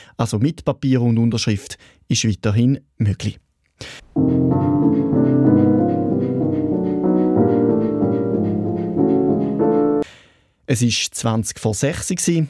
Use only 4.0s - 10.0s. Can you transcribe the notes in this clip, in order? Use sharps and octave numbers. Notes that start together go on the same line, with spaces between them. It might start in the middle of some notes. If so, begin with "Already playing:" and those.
F2 C3 D#3
G2 D3 F3
F#2 C#3 E3 A3
C3 E3 A3 D4
G#2 D#3 G#3 B3
G#2 F3 A#3 C#4 F4
C3 E3 G3 B3
G2 D#3 G3
F#3 A3 D4
F#3 B3 D#4
A#2 G3 A#3 D4 G4
A2 E3 A3 D4
A#2 G3 A#3 C#4
G#2 F3 G#3
A2 F3 G#3
C#3 E3 A3 C#4 F#4
C#3 E3 G#3
E3 A3 D4 F4 A4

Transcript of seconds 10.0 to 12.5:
Es war 20 vor 6 Uhr.